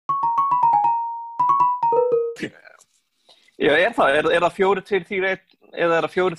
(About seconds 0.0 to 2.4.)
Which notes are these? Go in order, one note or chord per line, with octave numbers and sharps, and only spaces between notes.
C#6
A#5
C#6
B5
A#5
G#5
A#5
B5
C#6
B5
A#5
A#4
B4
A#4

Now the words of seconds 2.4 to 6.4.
um Já, er það, er, er það fjóri, tveir, þrýr, einn, eða er það fjóri,